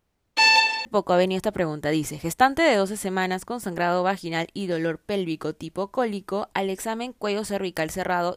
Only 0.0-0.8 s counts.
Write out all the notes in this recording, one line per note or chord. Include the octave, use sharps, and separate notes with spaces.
A5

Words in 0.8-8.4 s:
poco ha venido esta pregunta, dice, gestante de 12 semanas con sangrado vaginal y dolor pélvico tipo cólico al examen cuello cervical cerrado